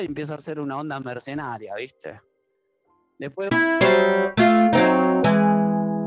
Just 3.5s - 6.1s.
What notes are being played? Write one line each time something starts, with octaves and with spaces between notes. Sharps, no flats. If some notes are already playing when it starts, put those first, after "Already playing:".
E4
F#3 G3 C5
A3 F4
F#3 C4 D#4
E3 G#3